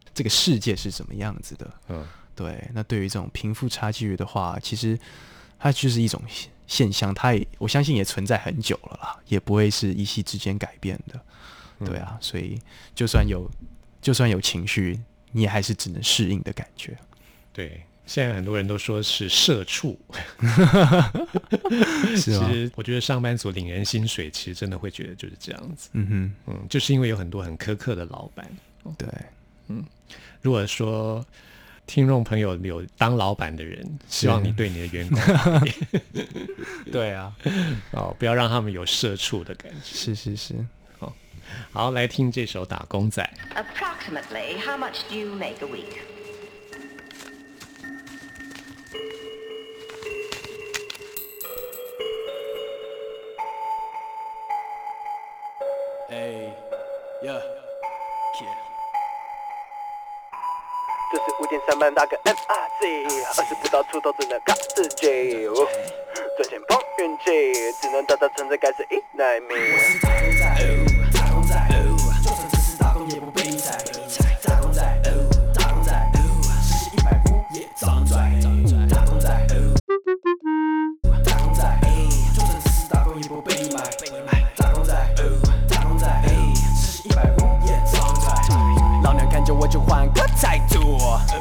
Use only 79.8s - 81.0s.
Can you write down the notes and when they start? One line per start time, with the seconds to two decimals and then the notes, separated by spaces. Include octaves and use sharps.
79.89 G4
80.07 F#4
80.26 F4
80.44 D#4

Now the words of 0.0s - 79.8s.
这个世界是怎么样子的。嗯对，那对于这种贫富差距的话，其实它就是一种现现象，它也我相信也存在很久了啦，也不会是一夕之间改变的。对啊，所以就算有就算有情绪，你也还是只能适应的感觉。对，现在很多人都说是社畜，是其吗？实我觉得上班族领人薪水，其实真的会觉得就是这样子。嗯哼嗯，就是因为有很多很苛刻的老板。对，嗯，如果说听众朋友有当老板的人，希望你对你的员工对啊，哦，不要让他们有社畜的感觉。是是是。好，来听这首《打工仔》。Approximately, how much do you make a week? Hey, yeah, yeah. 这是五点三班打个 MRC，二十不到出头只能靠自己，哦 赚钱碰运气，只能打到存在开始一难民。是打工仔，